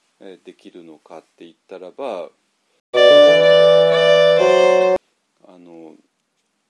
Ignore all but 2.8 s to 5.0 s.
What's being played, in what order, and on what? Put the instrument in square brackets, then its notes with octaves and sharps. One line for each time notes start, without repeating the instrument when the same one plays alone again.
[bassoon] B2 [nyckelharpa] D5
[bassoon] D3
E3
[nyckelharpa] D5
D5
[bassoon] F#3 [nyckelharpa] C5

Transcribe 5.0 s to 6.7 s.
あの